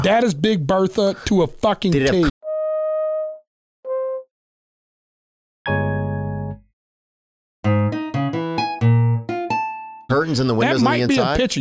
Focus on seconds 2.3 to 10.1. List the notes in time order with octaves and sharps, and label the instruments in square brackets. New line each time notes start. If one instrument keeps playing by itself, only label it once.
[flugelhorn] D#5
C5
[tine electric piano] G1 G#3 C#5 G#5 A#5 G#6
[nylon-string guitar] G#2
D#4
C#3
E3
G#5
A#2
F4
A5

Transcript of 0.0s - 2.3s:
That is Big Bertha to a fucking Did it have T.